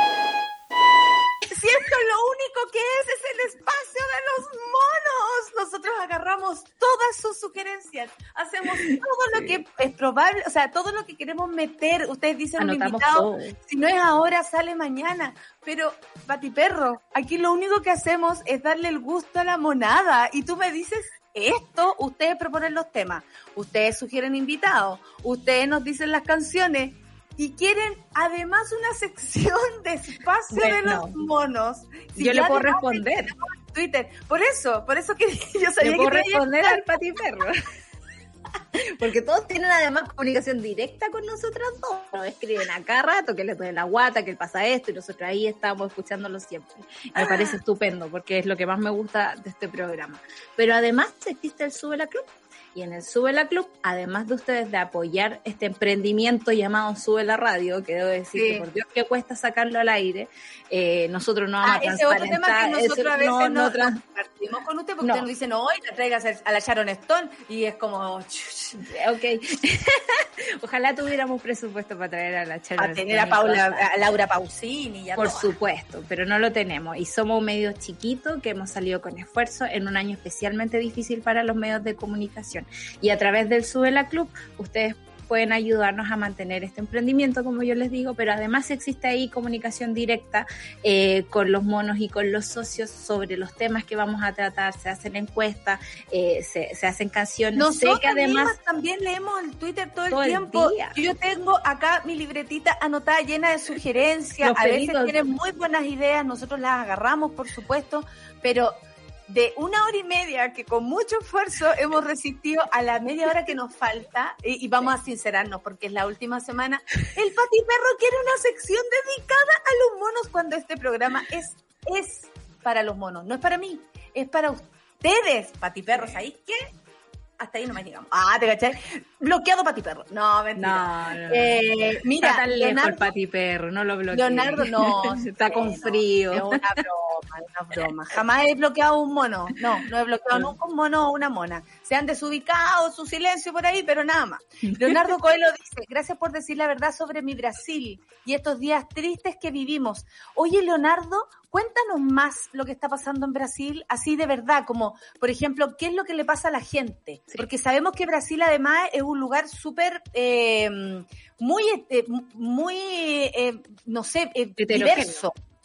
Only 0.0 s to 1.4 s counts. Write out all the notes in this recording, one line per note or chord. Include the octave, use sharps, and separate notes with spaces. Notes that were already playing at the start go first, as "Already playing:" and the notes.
Already playing: G#5
B5